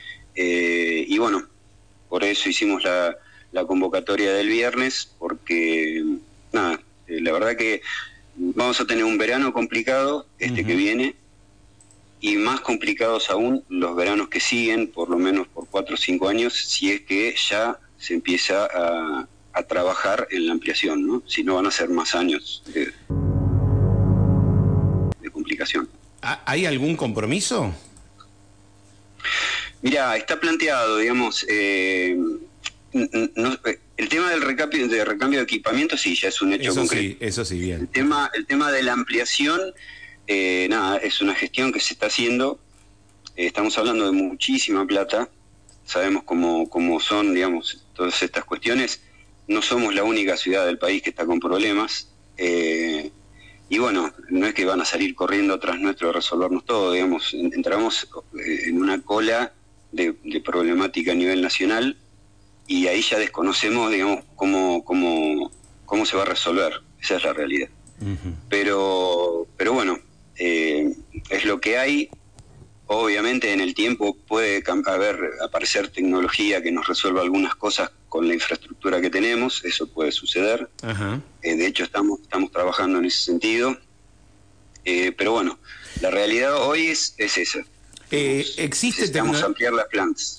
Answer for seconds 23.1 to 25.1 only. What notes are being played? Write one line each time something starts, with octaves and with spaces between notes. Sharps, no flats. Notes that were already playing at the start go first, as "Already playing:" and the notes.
Already playing: G#1 F#2 C#3